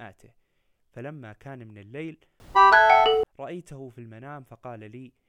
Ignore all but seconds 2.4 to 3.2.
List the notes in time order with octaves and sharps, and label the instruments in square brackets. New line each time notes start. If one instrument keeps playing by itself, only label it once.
[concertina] G4 B5
[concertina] A4 E5 [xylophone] E6 F#6 G#6
[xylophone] F#5 G5
A4